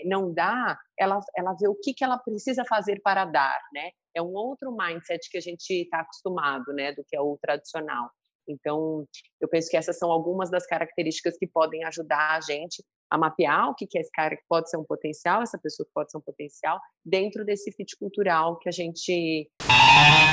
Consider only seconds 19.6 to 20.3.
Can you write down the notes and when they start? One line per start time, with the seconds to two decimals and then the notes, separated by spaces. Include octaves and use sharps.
19.70 B2
19.79 C3
19.88 C#3
19.96 D3
20.11 D#3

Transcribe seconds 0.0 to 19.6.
não dá, ela, ela vê o que, que ela precisa fazer para dar, né? É um outro mindset que a gente está acostumado, né? Do que é o tradicional. Então, eu penso que essas são algumas das características que podem ajudar a gente a mapear o que, que esse cara pode ser um potencial, essa pessoa que pode ser um potencial, dentro desse fit cultural que a gente